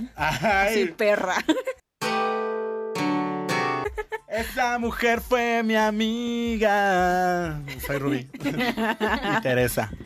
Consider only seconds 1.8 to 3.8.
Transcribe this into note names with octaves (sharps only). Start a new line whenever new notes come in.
A3 G4 B4 D#5 F#5 A#5
D3 F#3
C3 F#4 G#4 D5 E5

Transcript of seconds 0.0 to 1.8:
¡Ay! Sí, perra.